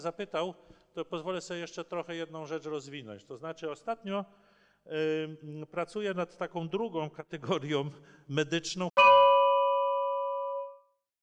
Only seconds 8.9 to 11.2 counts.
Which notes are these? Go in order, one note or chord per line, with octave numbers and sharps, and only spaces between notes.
C#5 B5 D6 D#7 F#7